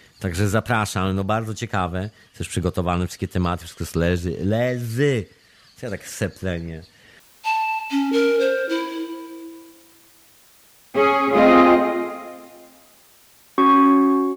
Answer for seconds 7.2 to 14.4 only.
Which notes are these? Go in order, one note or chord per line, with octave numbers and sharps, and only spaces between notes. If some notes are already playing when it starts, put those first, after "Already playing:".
A5
C#4
A#4
C5
E4
C#4 G#4
A3 C4 F4 G#4 D#5
C#4 F#4 C#6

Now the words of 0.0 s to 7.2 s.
Także zapraszam, no bardzo ciekawe, też przygotowane wszystkie tematy, wszystko leży, leży. Co ja tak seplenie.